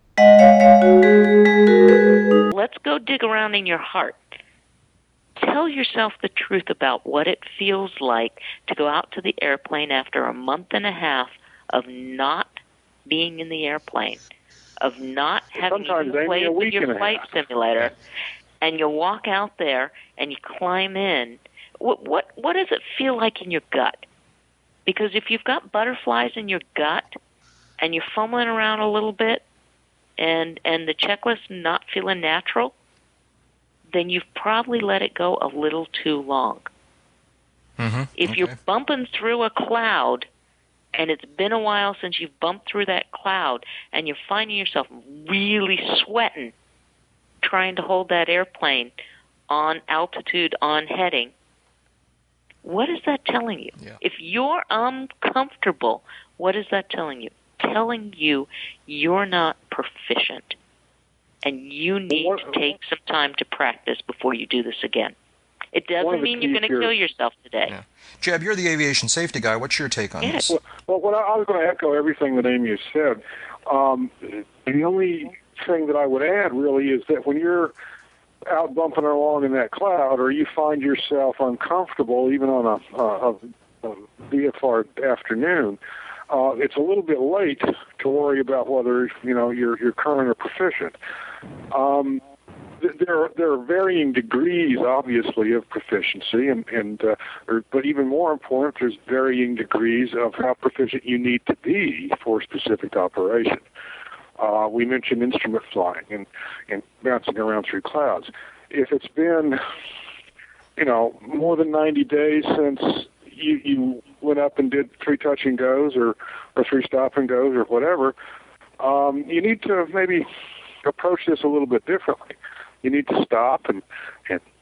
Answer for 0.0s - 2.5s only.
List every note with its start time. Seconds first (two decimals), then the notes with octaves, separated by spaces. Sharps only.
0.18 G#3 D#5 F#5
0.39 C#5 F5
0.60 G#3 C#5 F5
0.82 F#4
1.03 G#3 G#4
1.24 G#4
1.45 G#3 G#4
1.67 F#4 A#4
1.88 G#3 G#4 B4
2.31 D#4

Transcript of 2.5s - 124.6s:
let's go dig around in your heart. Tell yourself the truth about what it feels like to go out to the airplane after a month and a half of not being in the airplane, of not having Sometimes, even played with your flight simulator, and you walk out there and you climb in. What what what does it feel like in your gut? Because if you've got butterflies in your gut and you're fumbling around a little bit and and the checklist not feeling natural, then you've probably let it go a little too long. Mm-hmm. If you're bumping through a cloud and it's been a while since you've bumped through that cloud and you're finding yourself really sweating trying to hold that airplane on altitude on heading, what is that telling you? Yeah. If you're uncomfortable, what is that telling you? Telling you you're not proficient and you need what- to take some time to practice before you do this again. It doesn't mean you're going to kill yourself today. Yeah. Jeb, you're the aviation safety guy. What's your take on Yeah. this? Well, well I, I was going to echo everything that Amy has said. Um, the only thing that I would add really is that when you're out bumping along in that cloud, or you find yourself uncomfortable, even on a, a, a VFR afternoon, uh, it's a little bit late to worry about whether you know you're you're current or proficient. Um, th- there are, there are varying degrees, obviously, of proficiency, and and uh, or, but even more important, there's varying degrees of how proficient you need to be for a specific operation. Uh, we mentioned instrument flying and and bouncing around through clouds. If it's been, you know, more than 90 days since you, you went up and did three touch and goes or or three stop and goes or whatever. Um, you need to maybe approach this a little bit differently. You need to stop and and